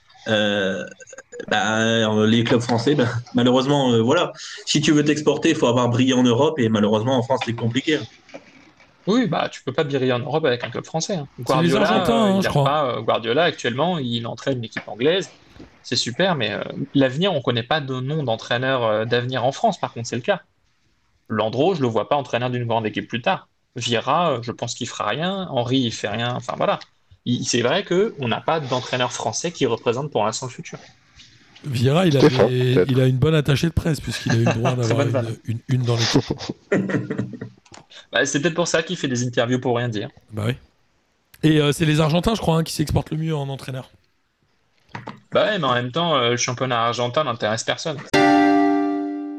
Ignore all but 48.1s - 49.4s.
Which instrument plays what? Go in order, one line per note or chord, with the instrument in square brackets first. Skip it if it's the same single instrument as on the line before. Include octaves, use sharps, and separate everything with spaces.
[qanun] D4 G4 F5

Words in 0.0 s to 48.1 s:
Euh, bah, euh, les clubs français, bah, malheureusement, euh, voilà. Si tu veux t'exporter, il faut avoir brillé en Europe et malheureusement en France, c'est compliqué. Oui, bah tu peux pas briller en Europe avec un club français. hein. Guardiola, euh, hein, je crois. pas, euh, Guardiola actuellement, il entraîne une équipe anglaise. C'est super, mais euh, l'avenir, on connaît pas de nom d'entraîneur euh, d'avenir en France. Par contre, c'est le cas. Landreau, je le vois pas entraîneur d'une grande équipe plus tard. Vieira, euh, je pense qu'il fera rien. Henri, il fait rien. Enfin voilà. Il- C'est vrai que on n'a pas d'entraîneur français qui représente pour l'instant le futur. Vieira, il a, des- il une bonne attachée de presse, puisqu'il a eu le droit d'avoir une, une, une dans l'équipe. Bah, c'est peut-être pour ça qu'il fait des interviews pour rien dire. Bah oui. Et euh, c'est les Argentins, je crois, hein, qui s'exportent le mieux en entraîneur. Bah ouais, mais en même temps, euh, le championnat argentin n'intéresse personne.